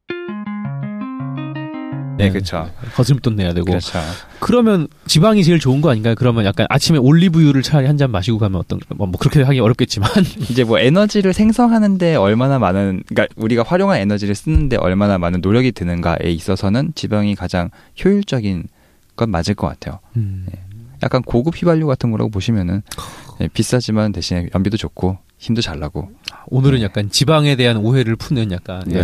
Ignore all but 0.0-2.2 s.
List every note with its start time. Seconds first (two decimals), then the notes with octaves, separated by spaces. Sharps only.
0.10 F4
0.28 G#3
0.46 G#3
0.65 C#3
0.83 G#3
1.01 C4
1.20 C#3
1.37 D#4
1.55 D#4
1.74 C4
1.92 C#3